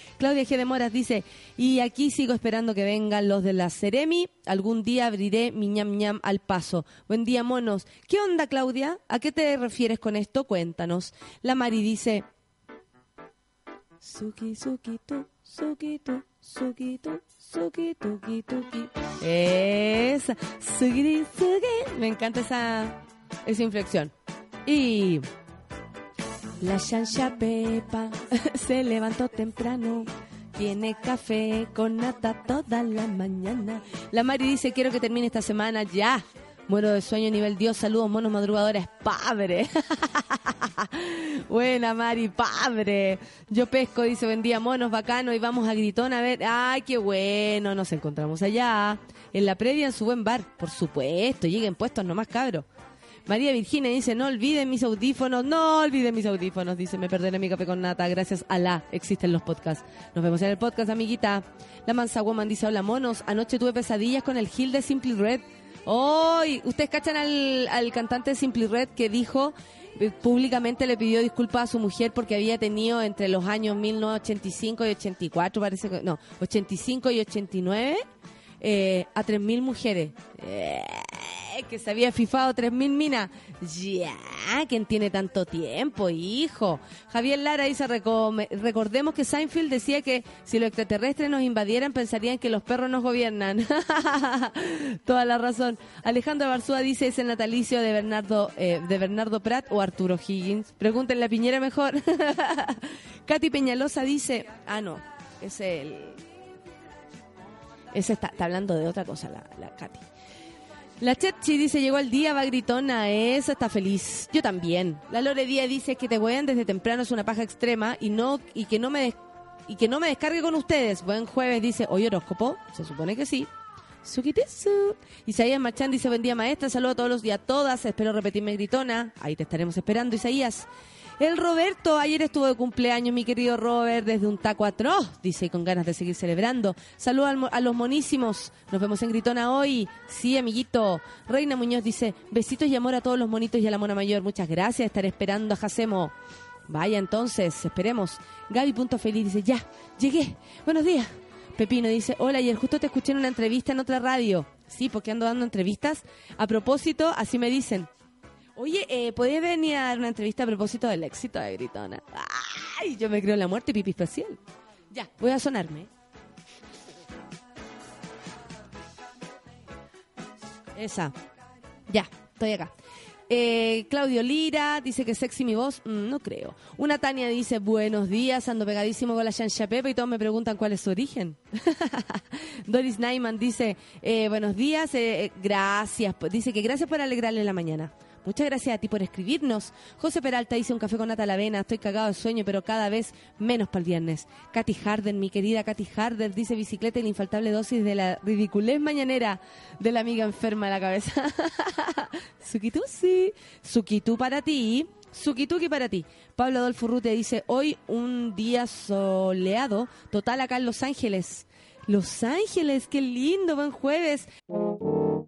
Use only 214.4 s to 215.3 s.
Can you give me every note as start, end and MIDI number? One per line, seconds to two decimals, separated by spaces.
214.50 214.71 53
214.50 214.71 56
214.81 215.16 42
214.81 215.16 51
214.81 215.16 55
214.81 215.16 58
214.81 215.16 69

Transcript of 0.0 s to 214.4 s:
Claudia G. de Moras dice, y aquí sigo esperando que vengan los de la Ceremi. Algún día abriré mi ñam ñam al paso. Buen día, monos. ¿Qué onda, Claudia? ¿A qué te refieres con esto? Cuéntanos. La Mari dice, Suki, suki, tu, suki, tu, suki, tu, suki, tuki, tuki. Esa. Suki, suki. Me encanta esa, esa inflexión. Y... La chancha Pepa se levantó temprano. Tiene café con nata toda la mañana. La Mari dice, quiero que termine esta semana ya. Muero de sueño nivel Dios. Saludos, monos madrugadores. Padre. Buena, Mari, padre. Yo pesco, dice, buen día, monos, bacano. Y vamos a Gritón a ver. Ay, qué bueno. Nos encontramos allá. En la previa, en su buen bar. Por supuesto. Lleguen puestos nomás, cabros. María Virginia dice, no olviden mis audífonos, no olviden mis audífonos, dice, me perderé mi café con nata, gracias a la, existen los podcasts. Nos vemos en el podcast, amiguita. La Mansa Woman dice, hola monos, anoche tuve pesadillas con el Gil de Simply Red. Hoy, ustedes cachan al, al cantante de Simply Red que dijo, eh, públicamente le pidió disculpas a su mujer porque había tenido entre los años 1985 y 84, parece que, no, 85 y 89, eh, a 3.000 mujeres. Eh, que se había fifado 3.000 minas. Ya, ¿quién tiene tanto tiempo, hijo? Javier Lara dice, "Recome- recordemos que Seinfeld decía que si los extraterrestres nos invadieran pensarían que los perros nos gobiernan. Toda la razón. Alejandro Barzúa dice, es el natalicio de Bernardo, eh, de Bernardo Prat o Arturo Higgins. Pregúntenle a Piñera mejor. Katy Peñalosa dice, ah no, es el... Ese está, hablando de otra cosa, la, la Katy. La Chetchi dice, llegó el día, va gritona, esa está feliz. Yo también. La Lore Díaz dice que te wean desde temprano es una paja extrema y no y que no me des- y que no me descargue con ustedes. Buen jueves dice, hoy horóscopo, se supone que sí. Sukitesu. Isaías Machán dice, buen día maestra, saludo a todos los días a todas, espero repetirme gritona. Ahí te estaremos esperando, Isaías. El Roberto, ayer estuvo de cumpleaños, mi querido Robert, desde un taco atroz, dice, con ganas de seguir celebrando. Saludos a los monísimos, nos vemos en Gritona hoy. Sí, amiguito. Reina Muñoz dice, besitos y amor a todos los monitos y a la mona mayor. Muchas gracias, estaré esperando a Jacemo. Vaya entonces, esperemos. Gaby Punto Feliz dice, ya, llegué. Buenos días. Pepino dice, hola, ayer justo te escuché en una entrevista en otra radio. Sí, porque ando dando entrevistas. A propósito, así me dicen. Oye, eh, ¿podés venir a dar una entrevista a propósito del éxito de Gritona? ¡Ay! Yo me creo en la muerte, pipi especial. Ya, voy a sonarme. Esa. Ya, estoy acá. Eh, Claudio Lira dice que sexy mi voz. Mm, no creo. Una Tania dice, buenos días, ando pegadísimo con la chancha Pepe y todos me preguntan cuál es su origen. Doris Naiman dice, eh, buenos días, eh, eh, gracias. Dice que gracias por alegrarle la mañana. Muchas gracias a ti por escribirnos. José Peralta dice un café con nata a la avena. Estoy cagado de sueño, pero cada vez menos para el viernes. Katy Harden, mi querida Katy Harden, dice bicicleta y la infaltable dosis de la ridiculez mañanera de la amiga enferma de la cabeza. Sukitusi. Sukitu para ti. Sukituki para ti. Pablo Adolfo Rute dice, hoy un día soleado, total acá en Los Ángeles. Los Ángeles, qué lindo, buen jueves.